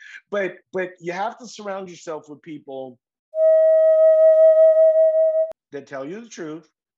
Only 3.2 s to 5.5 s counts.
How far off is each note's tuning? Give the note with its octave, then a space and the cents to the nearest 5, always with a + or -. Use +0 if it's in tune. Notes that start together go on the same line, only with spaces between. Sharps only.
D#5 +40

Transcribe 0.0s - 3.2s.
But but you have to surround yourself with people